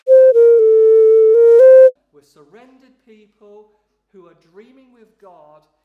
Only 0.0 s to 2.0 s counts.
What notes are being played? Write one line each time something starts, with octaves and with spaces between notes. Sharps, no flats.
C5
A#4
A4
A#4
C5